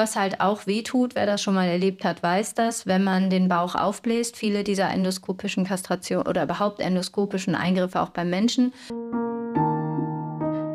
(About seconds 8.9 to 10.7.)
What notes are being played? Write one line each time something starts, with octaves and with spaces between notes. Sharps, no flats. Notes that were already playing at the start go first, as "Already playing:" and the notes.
Already playing: A#3
A#3
D#3 A5
D#3
D#4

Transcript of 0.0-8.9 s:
was halt auch wehtut, wer das schon mal erlebt hat, weiß das, wenn man den Bauch aufbläst. Viele dieser endoskopischen Kastration oder überhaupt endoskopischen Eingriffe auch beim Menschen